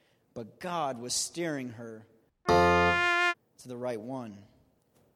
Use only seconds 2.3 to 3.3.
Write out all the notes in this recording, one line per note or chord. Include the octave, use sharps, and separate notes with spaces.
F2 F3 F4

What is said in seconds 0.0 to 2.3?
but God was steering her